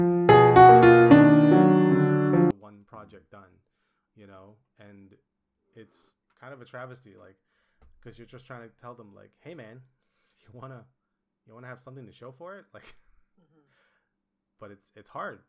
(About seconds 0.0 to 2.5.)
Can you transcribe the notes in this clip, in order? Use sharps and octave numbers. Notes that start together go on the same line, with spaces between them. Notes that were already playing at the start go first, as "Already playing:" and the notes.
Already playing: F3
B2 G#4
F#4
A#3
F4
D#3 D4
F#3
D3
F3